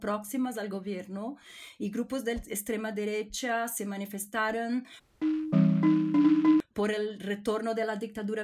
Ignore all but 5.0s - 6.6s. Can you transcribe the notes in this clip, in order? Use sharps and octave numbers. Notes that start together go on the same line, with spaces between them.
D#4
E3 G3 C4
D#4
D4
D#4
D#4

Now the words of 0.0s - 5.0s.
próximas al gobierno y grupos de extrema derecha se manifestaron